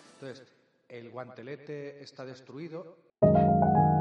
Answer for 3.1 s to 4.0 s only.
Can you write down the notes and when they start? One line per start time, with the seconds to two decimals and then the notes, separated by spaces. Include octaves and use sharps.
3.22 F#2 D#3 G#3 D#5
3.35 F5
3.48 F5
3.62 F#5
3.75 D#3 G#3 G#5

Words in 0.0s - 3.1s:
Entonces, el guantelete está destruido.